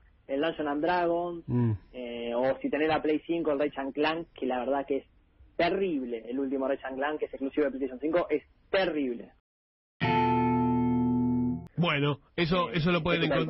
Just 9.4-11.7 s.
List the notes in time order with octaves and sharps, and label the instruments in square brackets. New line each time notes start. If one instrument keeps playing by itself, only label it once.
[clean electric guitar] E2 B2 F4 A4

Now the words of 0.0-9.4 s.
el Dungeon and Dragons, Mm. eh, o si tenés la Play 5, el Ratchet Clank, que la verdad que es terrible. El último Ratchet Clank, que es exclusivo de PlayStation 5, es terrible.